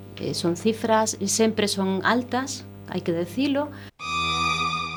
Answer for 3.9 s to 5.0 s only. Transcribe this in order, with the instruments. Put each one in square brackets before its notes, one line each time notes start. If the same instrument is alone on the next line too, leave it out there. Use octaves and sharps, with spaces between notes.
[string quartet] E2 D6 D#6